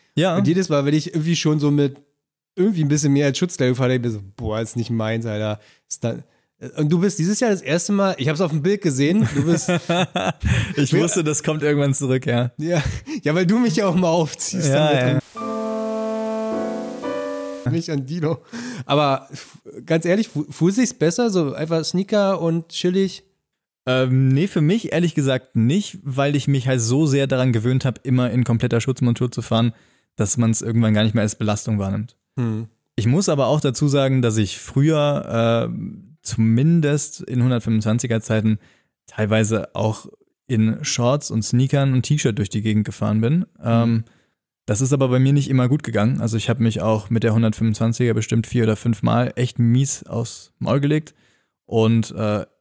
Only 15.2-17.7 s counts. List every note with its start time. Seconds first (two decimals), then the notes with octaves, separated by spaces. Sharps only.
15.37 A3 C4 D6
16.51 F3 B3 C#4
17.02 C#4 B4 D5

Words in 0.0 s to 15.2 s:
Ja, Und jedes Mal, wenn ich irgendwie schon so mit irgendwie ein bisschen mehr als Schutzkleidung fahre, ich bin so, boah, ist nicht meins, Alter. Ist da, Und du bist dieses Jahr das erste Mal, ich habe es auf dem Bild gesehen, du bist, Ich wusste, das kommt irgendwann zurück, ja. ja, ja, weil du mich ja auch mal aufziehst Ja, damit ja.